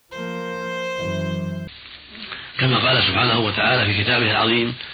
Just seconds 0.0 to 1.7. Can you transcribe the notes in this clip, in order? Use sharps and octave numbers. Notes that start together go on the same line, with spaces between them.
F3 A#3 C5
F#2 E3